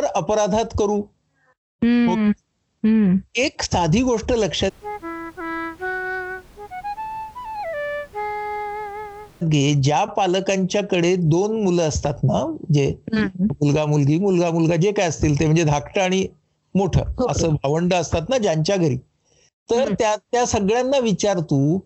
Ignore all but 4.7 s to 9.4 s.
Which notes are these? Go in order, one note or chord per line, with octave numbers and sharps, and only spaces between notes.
G#4
E4
F#4
E4
F#4
G#4
F#5
G#5
A5
B5
A5
G#5
E5
D5
G#4